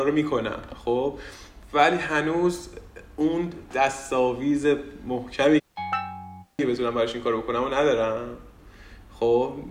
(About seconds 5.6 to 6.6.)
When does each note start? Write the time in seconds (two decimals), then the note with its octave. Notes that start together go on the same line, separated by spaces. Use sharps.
5.77 F#2 F#5 G#5
5.92 G5 E6